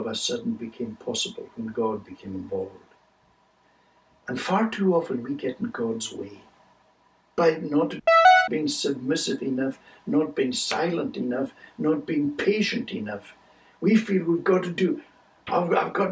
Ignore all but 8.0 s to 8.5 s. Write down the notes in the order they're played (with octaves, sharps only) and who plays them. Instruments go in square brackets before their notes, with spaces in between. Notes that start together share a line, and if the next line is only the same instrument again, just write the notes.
[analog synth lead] E5
F#5